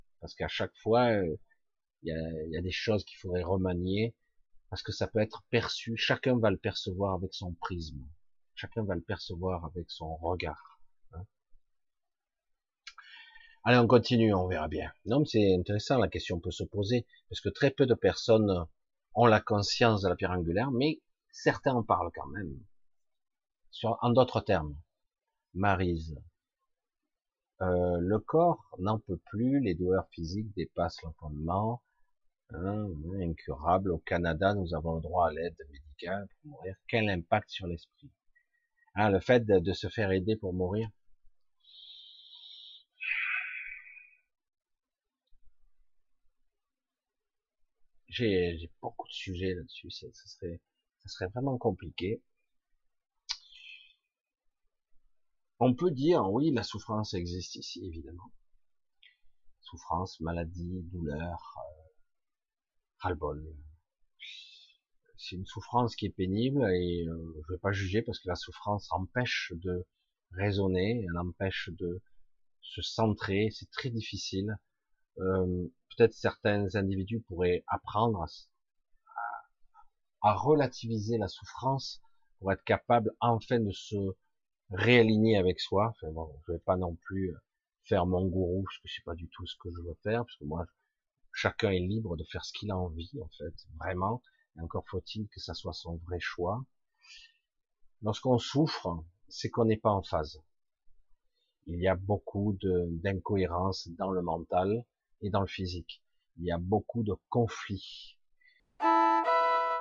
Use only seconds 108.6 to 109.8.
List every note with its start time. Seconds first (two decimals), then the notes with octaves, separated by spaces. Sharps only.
108.80 E4 A5
109.25 B4 E5